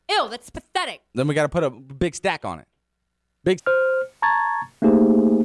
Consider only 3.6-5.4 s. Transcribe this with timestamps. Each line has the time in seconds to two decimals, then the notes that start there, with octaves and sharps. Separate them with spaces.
3.66 C5 F6
4.22 A5 A#5 C#6 G#6 A6
4.82 A3 A#3 D#4 G4 G#4 C5